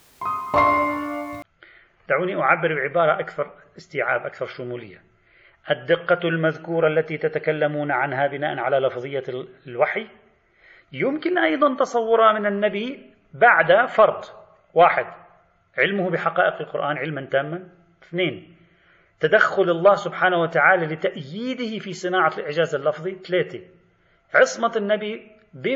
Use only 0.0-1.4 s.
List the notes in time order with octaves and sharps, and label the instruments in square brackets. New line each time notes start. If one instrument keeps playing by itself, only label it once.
[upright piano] C6 D#6
[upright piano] D4 F5 [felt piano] C6 C#6 C7